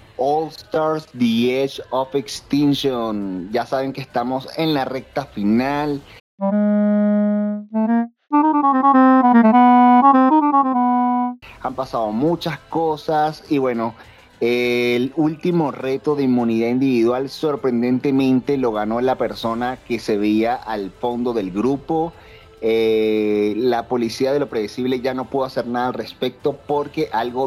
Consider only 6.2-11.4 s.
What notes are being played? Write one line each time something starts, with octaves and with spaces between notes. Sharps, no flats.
G3
G#3
A3
A#3
D4
D#4
D4
C#4
C4
C#4
C4
B3
A#3
A3
B3
C#4
C4
D#4
D4
C#4
C4
B3